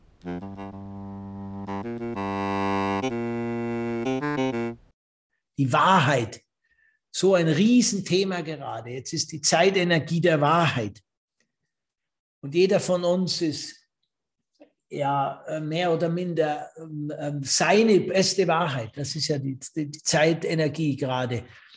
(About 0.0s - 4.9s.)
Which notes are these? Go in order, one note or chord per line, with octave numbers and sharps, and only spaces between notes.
F2
G2
G2
G2
G2
A#2
A#2
G2
C3
A#2
C3
D3
C3
A#2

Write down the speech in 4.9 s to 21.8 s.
Die Wahrheit, so ein Riesenthema gerade. Jetzt ist die Zeitenergie der Wahrheit. Und jeder von uns ist ja äh, mehr oder minder ähm, ähm, seine beste Wahrheit. Das ist ja die, die Zeitenergie gerade.